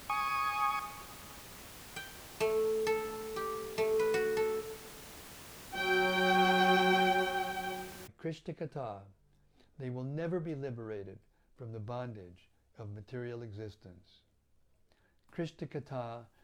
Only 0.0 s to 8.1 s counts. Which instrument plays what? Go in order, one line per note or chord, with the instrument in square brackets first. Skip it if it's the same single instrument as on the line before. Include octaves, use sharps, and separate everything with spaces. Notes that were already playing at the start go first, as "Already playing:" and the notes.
[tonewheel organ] G#5 C#6 D#6
[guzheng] G5
A3
A4
G4
A3
B4
F#4
A4
[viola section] F#3 G5